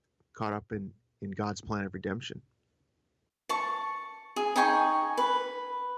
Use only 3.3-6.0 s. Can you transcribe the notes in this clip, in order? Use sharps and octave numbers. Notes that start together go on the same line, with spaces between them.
A5 C#6
G#4
D#4 G5 G#5 C#6
B4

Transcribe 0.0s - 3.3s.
caught up in in God's plan of redemption.